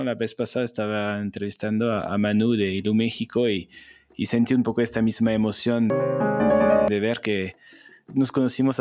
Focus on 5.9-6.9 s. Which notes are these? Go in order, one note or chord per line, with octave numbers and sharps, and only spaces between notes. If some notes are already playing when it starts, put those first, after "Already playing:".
Already playing: C3 D#3 C#5
C4
G#3
D2 D5
C#5
G#3 D5
D#5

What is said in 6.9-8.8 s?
de ver que nos conocimos